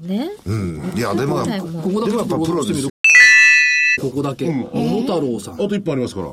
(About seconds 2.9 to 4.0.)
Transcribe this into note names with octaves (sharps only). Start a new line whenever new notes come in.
E7
D#7
B6
A6
B6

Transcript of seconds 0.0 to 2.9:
ね。うん。いや、でも、ここだけちプ朗読してみるロですよ。